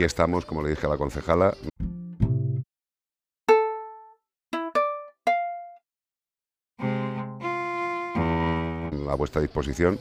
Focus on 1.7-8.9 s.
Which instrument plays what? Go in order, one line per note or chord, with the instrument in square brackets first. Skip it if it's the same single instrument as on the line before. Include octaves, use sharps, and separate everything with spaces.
[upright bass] F3 D4
A2 C3
[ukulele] A4
E4
D5
F5
[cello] C3 G#3
F4
E2